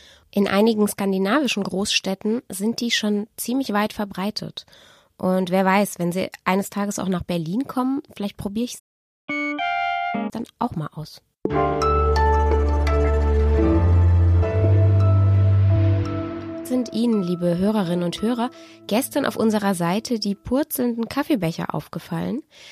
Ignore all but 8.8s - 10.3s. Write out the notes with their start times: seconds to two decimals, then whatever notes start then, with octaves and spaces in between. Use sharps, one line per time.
9.29 D4 C#7
9.59 F5 G5
10.14 G#3 A#3 C#4